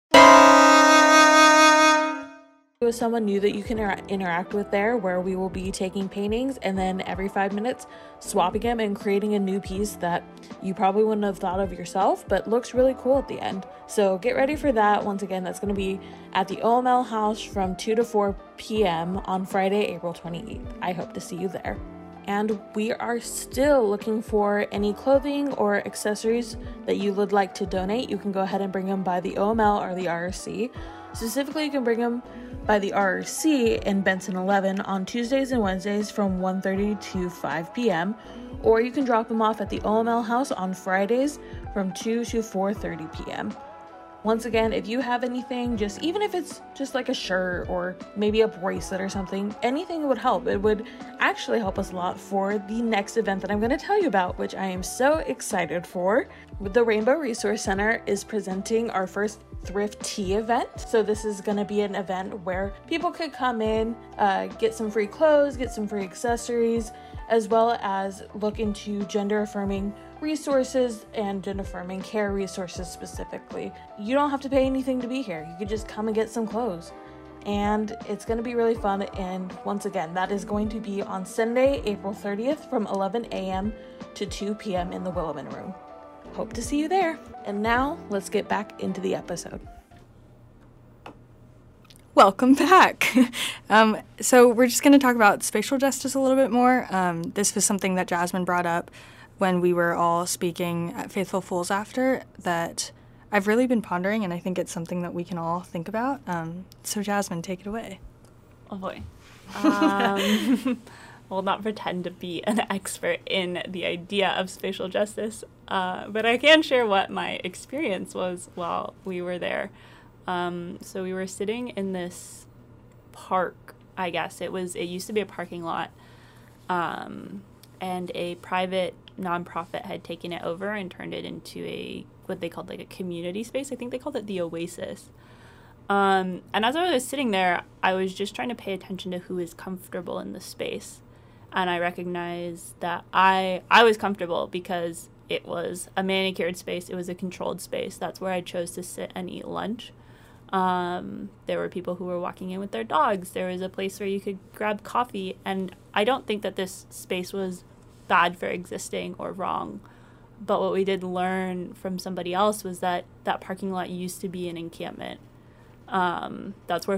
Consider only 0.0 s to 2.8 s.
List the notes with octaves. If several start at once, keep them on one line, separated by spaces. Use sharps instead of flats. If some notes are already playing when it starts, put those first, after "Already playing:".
C#4 D#4 C5 E5 B5 C6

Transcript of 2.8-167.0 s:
with someone new that you can inter- interact with there, where we will be taking paintings and then every five minutes swapping them and creating a new piece that you probably wouldn't have thought of yourself, but looks really cool at the end. So get ready for that. Once again, that's going to be at the OML house from 2 to 4 p.m. on Friday, April 28th. I hope to see you there and we are still looking for any clothing or accessories that you would like to donate. You can go ahead and bring them by the OML or the RRC. Specifically, you can bring them by the RRC in Benson 11 on Tuesdays and Wednesdays from 1:30 to 5 p.m. or you can drop them off at the OML house on Fridays from 2 to 4:30 p.m. Once again, if you have anything, just even if it's just like a shirt or maybe a bracelet or something, anything would help. It would actually help us a lot for the next event that I'm going to tell you about, which I am so excited for. The Rainbow Resource Center is presenting our first thrift tea event. So, this is going to be an event where people could come in, uh, get some free clothes, get some free accessories, as well as look into gender affirming resources and gender affirming care resources specifically. You don't have to pay anything to be here, you could just come and get some clothes. And it's going to be really fun. And once again, that is going to be on Sunday, April 30th from 11 a.m. to 2 p.m. in the Williman Room. Hope to see you there. And now let's get back into the episode. Welcome back. um, so, we're just going to talk about spatial justice a little bit more. Um, this was something that Jazmine brought up when we were all speaking at Faithful Fools after that I've really been pondering, and I think it's something that we can all think about. Um, so, Jazmine, take it away. Oh boy. Um, will not pretend to be an expert in the idea of spatial justice, uh, but I can share what my experience was while we were there. Um, so we were sitting in this park. I guess it was. It used to be a parking lot, um, and a private nonprofit had taken it over and turned it into a what they called like a community space. I think they called it the Oasis. Um, and as I was sitting there, I was just trying to pay attention to who is comfortable in the space, and I recognized that I I was comfortable because it was a manicured space. It was a controlled space. That's where I chose to sit and eat lunch. Um, there were people who were walking in with their dogs. There was a place where you could grab coffee, and I don't think that this space was bad for existing or wrong. But what we did learn from somebody else was that that parking lot used to be an encampment. Um, that's where